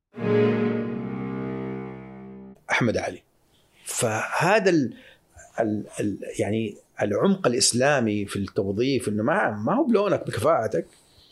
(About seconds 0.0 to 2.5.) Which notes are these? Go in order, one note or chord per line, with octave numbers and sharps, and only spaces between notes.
A#2 D3 F#3 G#3 A#3
C2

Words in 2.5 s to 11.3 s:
أحمد علي. فهذا ال ال ال يعني العمق الإسلامي في التوظيف إنه ما ما هو بلونك بكفاءتك.